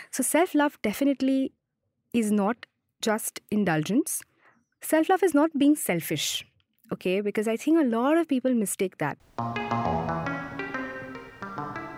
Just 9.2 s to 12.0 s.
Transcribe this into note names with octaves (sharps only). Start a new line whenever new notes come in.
A#2
G#4
A#2
E2
E3
C#4
G4
C4
A#4
G3
D3
E4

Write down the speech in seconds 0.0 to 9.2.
So self love definitely is not just indulgence. Self love is not being selfish. Okay, because I think a lot of people mistake that.